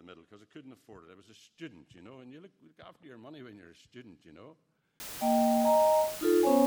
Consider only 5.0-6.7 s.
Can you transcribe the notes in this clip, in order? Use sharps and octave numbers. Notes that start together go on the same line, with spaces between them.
A#3 D#5 G5
D#5 G#5 A#5
D#4 F4 A4
B3 C#4 C5 C#5 G#5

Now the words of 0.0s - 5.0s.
middle because I couldn't afford it. I was a student, you know, and you look, look after your money when you're a student, you know.